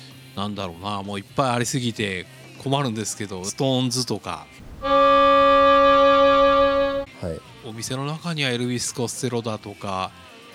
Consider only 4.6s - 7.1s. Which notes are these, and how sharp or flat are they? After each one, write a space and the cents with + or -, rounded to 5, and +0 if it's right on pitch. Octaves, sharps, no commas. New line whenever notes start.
C#4 +0 D6 +0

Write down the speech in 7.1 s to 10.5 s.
はい。お店の中にはエルビス・コステロだとか